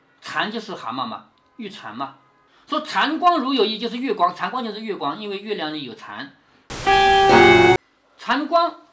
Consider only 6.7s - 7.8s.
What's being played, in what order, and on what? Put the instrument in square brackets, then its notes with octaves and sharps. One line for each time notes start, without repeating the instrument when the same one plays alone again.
[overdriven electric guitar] G4 [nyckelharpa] G#5
[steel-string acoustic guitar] F#2 A#2 F#4 [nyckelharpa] G#4 F#5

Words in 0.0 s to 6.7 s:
蝉就是蛤蟆嘛，玉蝉嘛。说蟾光如有意，就是月光，蟾光就是月光，因为月亮里有蟾，